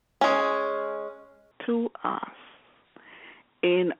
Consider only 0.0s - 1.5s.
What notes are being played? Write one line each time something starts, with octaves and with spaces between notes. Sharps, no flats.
G#3 C#4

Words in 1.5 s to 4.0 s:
to us in